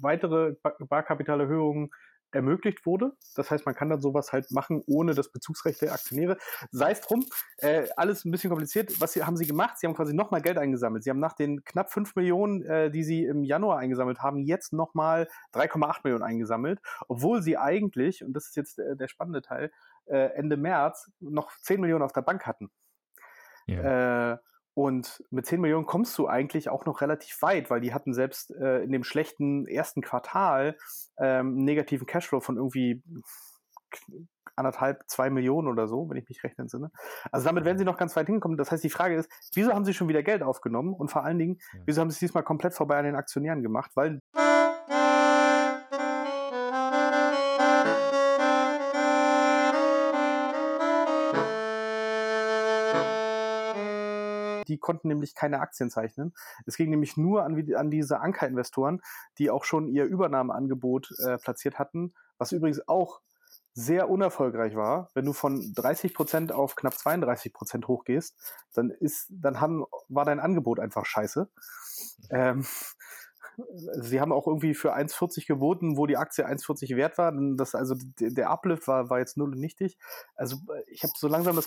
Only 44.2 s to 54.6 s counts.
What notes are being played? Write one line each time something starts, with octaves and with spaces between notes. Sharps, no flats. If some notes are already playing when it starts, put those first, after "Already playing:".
D4 E4
C4 D4
C#4
C4 D4
C#4
B3
C4
C4 D4
C4 D4
C#4
C4 D4
E3 A3 C#4
C#4
C4 D4
D4
C#4
C4 D4
C#4 D#4
C4 D4
D4
C#4 D#4
D4 E4
C#4 D#4
C#3 E3 A3
C#3 E3 A3
G#3